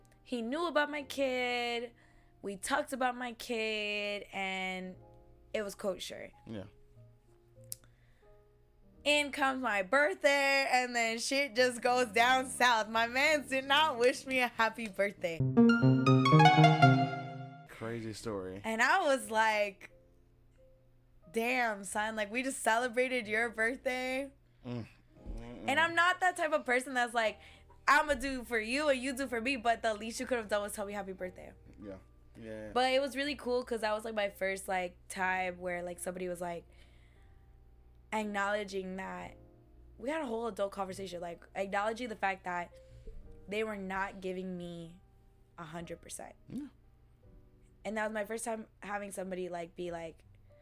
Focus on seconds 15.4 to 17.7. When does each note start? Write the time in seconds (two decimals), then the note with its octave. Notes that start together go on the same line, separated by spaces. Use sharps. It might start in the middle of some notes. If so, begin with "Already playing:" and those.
Already playing: C3
15.57 A#3
15.69 F6
15.82 C3
16.06 C3 D#6
16.25 C#6
16.32 D#3
16.39 G#5
16.45 F#5
16.57 D#3
16.64 F5
16.82 C3 F5